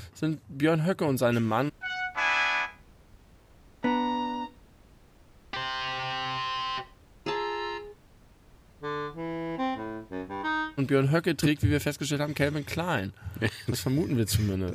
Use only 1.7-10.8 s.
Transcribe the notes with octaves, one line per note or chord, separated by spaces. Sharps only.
F#5
B3 D4 E4 G#5
B3 D4 A#5
G4 C5
F4 G#4 A5 A#5 E6
D3
E3
C4
A2
F#2
G2
D#4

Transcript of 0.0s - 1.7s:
sind Björn Höcke und seine Mann.